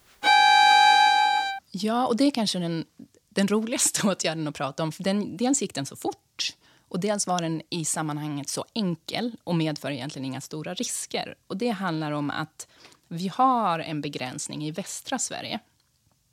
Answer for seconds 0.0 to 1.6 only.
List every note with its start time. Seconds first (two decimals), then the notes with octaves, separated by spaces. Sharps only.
0.24 G5 G#5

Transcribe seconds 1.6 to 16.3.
Ja, och det är kanske den, den roligaste åtgärden att prata om. För den, dels gick den så fort och dels var den i sammanhanget så enkel och medför egentligen inga stora risker. Och Det handlar om att vi har en begränsning i västra Sverige